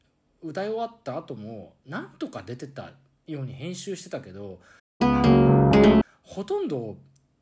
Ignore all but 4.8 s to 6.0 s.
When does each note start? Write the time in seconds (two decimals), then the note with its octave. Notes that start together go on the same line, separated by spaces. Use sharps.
5.00 C#2 B3
5.24 C#3 F#3 A#3
5.47 C#2
5.71 C#3 F#3 G#3
5.84 A3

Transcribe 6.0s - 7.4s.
ほとんど